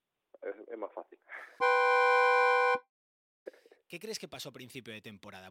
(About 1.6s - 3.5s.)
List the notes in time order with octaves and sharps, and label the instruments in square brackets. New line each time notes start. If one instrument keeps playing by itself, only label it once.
[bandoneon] B4 G5 C6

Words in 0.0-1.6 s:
es, más fácil.